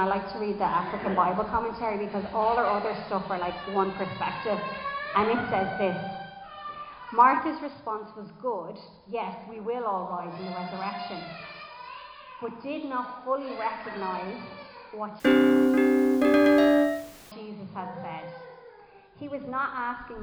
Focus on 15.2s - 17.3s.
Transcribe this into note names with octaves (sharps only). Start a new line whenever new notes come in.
C4 D4 G4 C5
D4 G4
D4 G4 D5
D4 D5
D4 D5
E5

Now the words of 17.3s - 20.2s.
Jesus had said. He was not asking